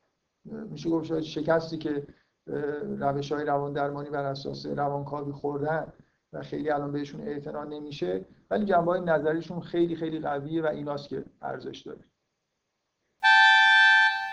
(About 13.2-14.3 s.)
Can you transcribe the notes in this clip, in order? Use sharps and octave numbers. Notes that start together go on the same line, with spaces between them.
G5 A5